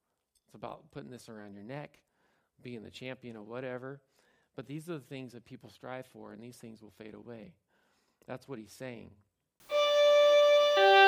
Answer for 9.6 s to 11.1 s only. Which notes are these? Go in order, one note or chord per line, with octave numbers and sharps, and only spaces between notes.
D5
G4